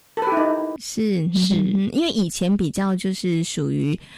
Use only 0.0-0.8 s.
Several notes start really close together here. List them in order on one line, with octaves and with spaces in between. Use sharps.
A4 B4 G4 E4 D#4